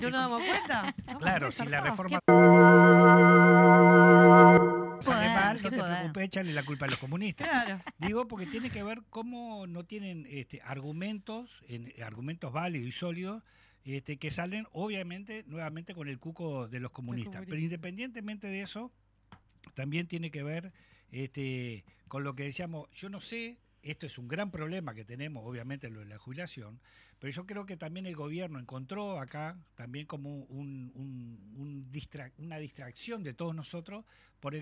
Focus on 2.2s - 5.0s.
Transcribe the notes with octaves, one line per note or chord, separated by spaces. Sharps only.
F3 A#4 D#5 F#5 C6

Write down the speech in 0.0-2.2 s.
no nos damos cuenta? Estamos Claro, si la reforma